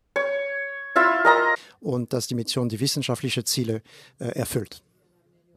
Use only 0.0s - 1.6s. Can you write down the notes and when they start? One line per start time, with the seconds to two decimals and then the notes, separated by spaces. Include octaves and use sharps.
0.16 C#5
0.96 E4 F4 E5
1.25 A#4 D#5 A#5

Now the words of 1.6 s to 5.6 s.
und dass die Mission die wissenschaftlichen Ziele äh, erfüllt.